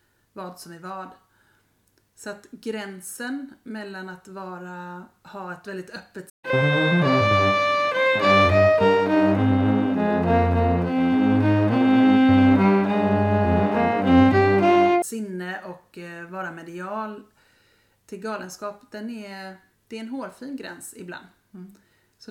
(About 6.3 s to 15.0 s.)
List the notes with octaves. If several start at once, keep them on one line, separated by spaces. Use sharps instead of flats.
C5
C3
D3
D#3
F3
D3
C3 D5
G#2
G#2
G2
C5
G#2
G2 D5
F2
G2 D#5
G2 A#4
D#4
G#2 C4
G2
G#2
G2
F2 G#3
A#3
A#3
C4
F2
G#2
D#4
A#2 C4
A#2
G#2
A#2
G#2
G2
G3
G#3
F2
G2
F2 A#3
G#2
G2 C4
F2
G2
G2 G4
F4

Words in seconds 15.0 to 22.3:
sinne och eh, vara medial till galenskap, den är, det är en hårfin gräns ibland. Så